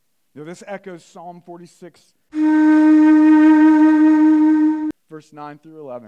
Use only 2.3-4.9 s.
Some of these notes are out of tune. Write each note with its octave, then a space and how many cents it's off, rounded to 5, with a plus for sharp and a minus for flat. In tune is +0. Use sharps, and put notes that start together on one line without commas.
D#4 -15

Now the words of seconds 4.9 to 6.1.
verse 9 through 11.